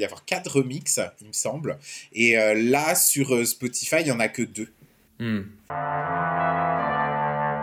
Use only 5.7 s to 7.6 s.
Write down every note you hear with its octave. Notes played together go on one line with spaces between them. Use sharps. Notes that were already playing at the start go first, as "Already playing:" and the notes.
Already playing: F2 D3
F2 E3
E5
D2 D3 D5